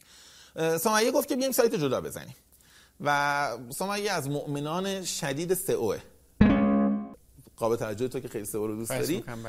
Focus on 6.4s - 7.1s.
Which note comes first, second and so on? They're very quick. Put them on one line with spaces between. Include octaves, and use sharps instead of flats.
G#3 B3 C#4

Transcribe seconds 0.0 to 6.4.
سامعه گفت که بیایم سایت جدا بزنیم. و سامعه از مؤمنان شدید سئو